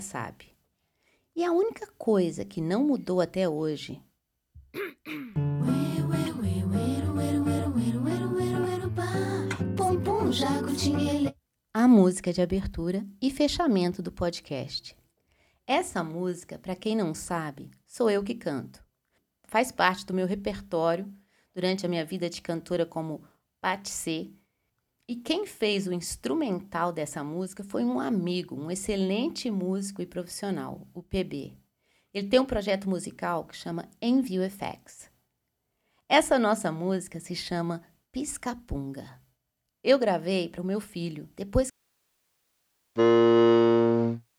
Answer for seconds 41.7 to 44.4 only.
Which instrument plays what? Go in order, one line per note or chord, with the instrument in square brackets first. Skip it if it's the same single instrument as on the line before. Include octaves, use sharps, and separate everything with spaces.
[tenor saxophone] A#2